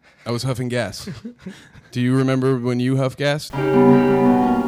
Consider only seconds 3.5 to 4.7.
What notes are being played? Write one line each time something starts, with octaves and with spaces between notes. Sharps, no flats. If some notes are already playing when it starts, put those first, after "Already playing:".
C#3 D#4 G4
G3 B3
C#3 D#4 G4
G3 B3
B2
A#3 C#4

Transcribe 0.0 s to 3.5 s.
I was huffing gas. do you remember when you huff gas?